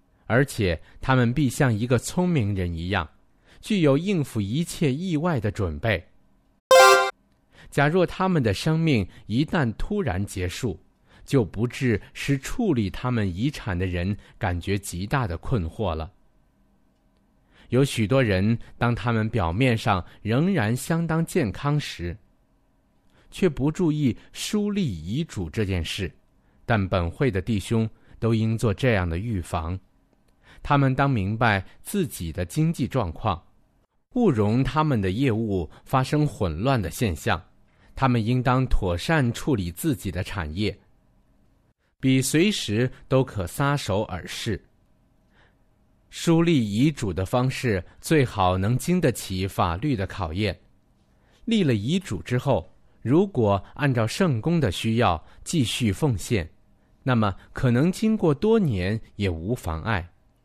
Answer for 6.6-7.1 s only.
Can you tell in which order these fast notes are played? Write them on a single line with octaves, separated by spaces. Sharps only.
C5 F5 G4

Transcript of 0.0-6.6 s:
而且他们必像一个聪明人一样，具有应付一切意外的准备。